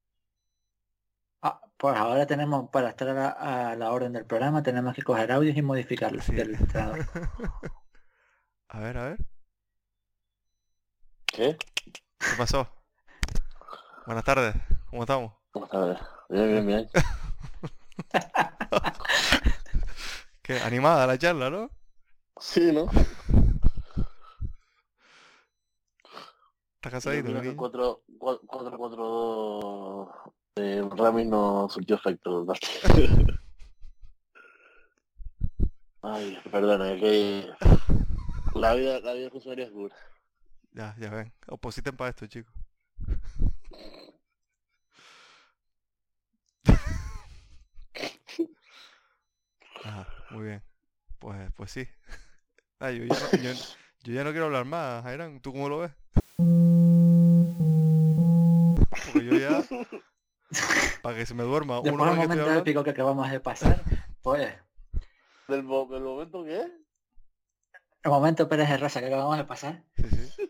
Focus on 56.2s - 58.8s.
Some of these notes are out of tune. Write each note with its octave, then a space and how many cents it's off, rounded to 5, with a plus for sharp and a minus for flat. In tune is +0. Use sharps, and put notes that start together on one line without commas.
F3 -45
D#3 +30
E3 +35